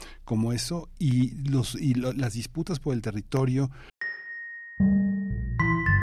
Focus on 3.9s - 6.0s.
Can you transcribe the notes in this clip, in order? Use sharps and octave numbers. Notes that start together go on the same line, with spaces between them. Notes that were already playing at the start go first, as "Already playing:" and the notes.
A#6
G3 A3
A#1
E3 C6 B6
G1 A6